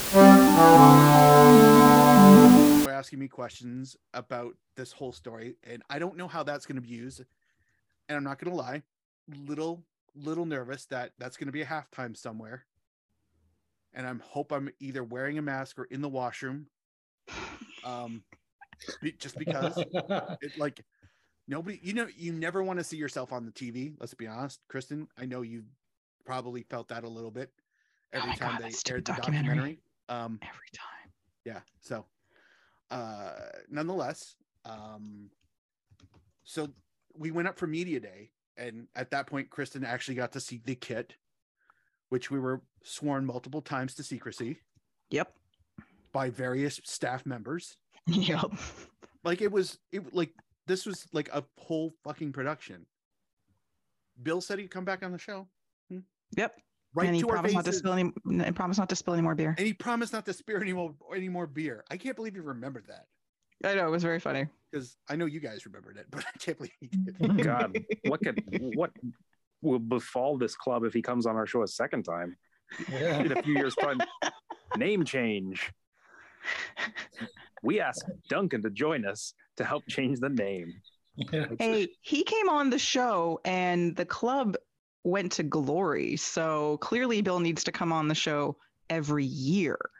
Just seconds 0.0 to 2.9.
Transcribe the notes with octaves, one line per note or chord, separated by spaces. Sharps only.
G3
C4
D4
E3
D3 C4
C4
B3
A3
B3
B3
G3
B3
D4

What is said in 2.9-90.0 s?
are asking me questions about this whole story, and I don't know how that's going to be used. And I'm not going to lie, little little nervous that that's going to be a halftime somewhere. And i'm hope i'm either wearing a mask or in the washroom. Um be- just because it like nobody you know you never want to see yourself on the tv let's be honest. Kristin i know you probably felt that a little bit every Oh time God, they that aired the documentary. documentary. Um Every time. yeah so uh nonetheless um so we went up for media day and at that point kristin actually got to see the kit which we were sworn multiple times to secrecy Yep. by various staff members Yep. like it was it like this was like a whole fucking production bill said he'd come back on the show hmm? Yep. right and he to our promised not to spill any. and promised not to spill any more beer. and he promised not to spill any more any more beer i can't believe you remembered that I know it was very funny. because i know you guys remembered it but i can't believe he did oh God, what could what will befall this club if he comes on our show a second time yeah. in a few years' time? Name change. We asked Duncan to join us to help change the name. yeah. Hey, he came on the show and the club went to glory. So clearly, Bill needs to come on the show every year.